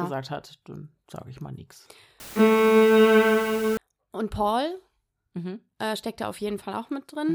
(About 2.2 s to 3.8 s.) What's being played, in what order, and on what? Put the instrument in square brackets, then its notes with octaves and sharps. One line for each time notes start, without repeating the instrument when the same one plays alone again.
[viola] A3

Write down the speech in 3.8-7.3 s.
Und Paul Mhm. äh, steckt da auf jeden Fall auch mit drin.